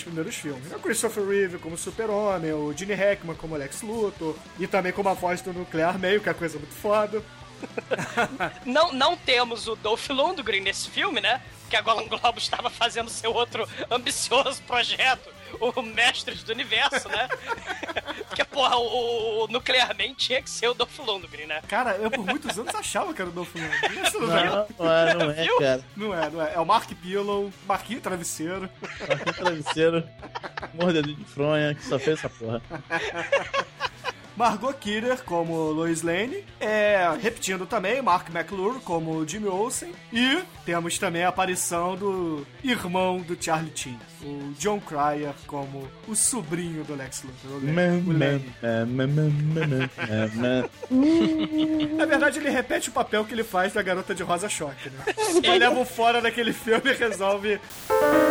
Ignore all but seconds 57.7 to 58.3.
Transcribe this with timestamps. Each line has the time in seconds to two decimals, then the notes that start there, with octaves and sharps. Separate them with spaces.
57.90 A4 C5
58.01 D4
58.12 C4 D#4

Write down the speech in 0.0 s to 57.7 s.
primeiros filmes. O Christopher Reeve como Super-Homem, o Gene Hackman como Lex Luthor, e também como a voz do Nuclear Meio, que é coisa muito foda. Não, não temos o Dolph Lundgren nesse filme, né? Que a Golan Globo estava fazendo seu outro ambicioso projeto, o Mestres do Universo, né? Porque, porra, o, o Nuclearmente tinha que ser o Dolph Lundgren, né? Cara, eu por muitos anos achava que era o Dolph Lundgren. Isso não, é. Não, não é, não é, Viu? cara. Não é, não é. É o Mark Pillow, Marquinho Travesseiro. Aquele travesseiro, mordedor de fronha, que só fez essa porra. Margot Kidder como Lois Lane, é, repetindo também, Mark McClure como Jimmy Olsen, e temos também a aparição do irmão do Charlie Sheen, o John Cryer como o sobrinho do Lex Luthor. É. Na verdade, ele repete o papel que ele faz da garota de Rosa Choque, né? Ele leva o fora daquele filme e resolve